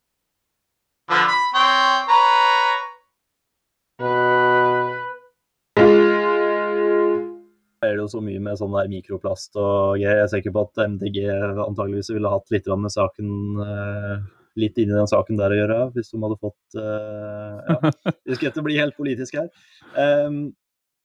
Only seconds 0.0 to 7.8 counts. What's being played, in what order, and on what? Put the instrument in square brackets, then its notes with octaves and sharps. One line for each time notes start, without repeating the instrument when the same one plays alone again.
[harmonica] D3 F3 B4
B5
C4 C#5 G5
B4 C#5 A#5
[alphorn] B2 [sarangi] B4
[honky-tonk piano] G#3 F4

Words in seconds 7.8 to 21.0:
er det jo så mye med sånn der mikroplast og greier. Jeg er sikker på at MDG antageligvis ville hatt litt med saken eh, Litt inni den saken der å gjøre, hvis de hadde fått uh, Ja, vi skal ikke bli helt politisk her. Um,